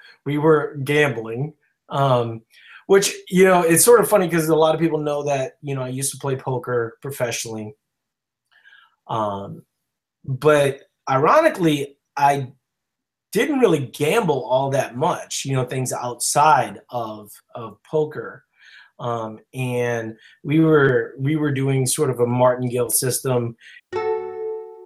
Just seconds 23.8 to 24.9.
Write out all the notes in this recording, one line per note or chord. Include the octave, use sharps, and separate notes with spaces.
F#4 A4